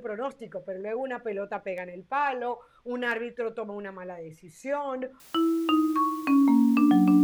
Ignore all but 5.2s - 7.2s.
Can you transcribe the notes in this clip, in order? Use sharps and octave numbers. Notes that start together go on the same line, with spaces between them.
E4
D#4
C#6
C#4
A#3
D4
F#3
D4